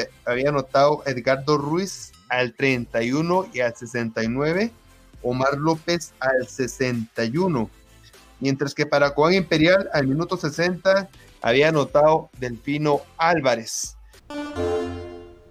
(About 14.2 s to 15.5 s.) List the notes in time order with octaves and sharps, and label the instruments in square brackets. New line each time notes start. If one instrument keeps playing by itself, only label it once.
[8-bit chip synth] D4
[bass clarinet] F2 [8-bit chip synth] F4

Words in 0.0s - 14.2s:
había anotado Edgardo Ruiz al 31 y al 69, Omar López al 61, mientras que para Juan Imperial al minuto 60 había anotado Delfino Álvarez,